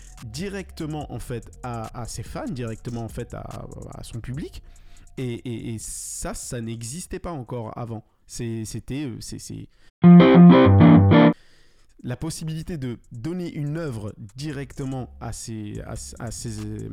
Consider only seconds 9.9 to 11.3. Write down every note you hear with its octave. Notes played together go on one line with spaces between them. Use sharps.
F3
C4 E4 G4 C5
F3
C4 E4 G4 C5
G2
E3 A#3 D4
G2
E3 A#3 D4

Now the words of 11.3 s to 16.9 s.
la possibilité de donner une œuvre directement à ses, à, à ses,